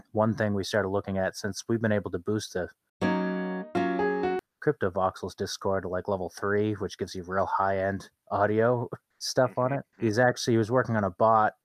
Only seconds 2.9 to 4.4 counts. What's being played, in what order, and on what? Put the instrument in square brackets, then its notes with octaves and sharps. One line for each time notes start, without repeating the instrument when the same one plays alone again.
[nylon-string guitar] F#3 A#3 C#4 [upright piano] D#4
[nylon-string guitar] F#3 A#3 C#4 [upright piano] F4
[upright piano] G#4
F#4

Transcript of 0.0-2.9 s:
One thing we started looking at since we've been able to boost the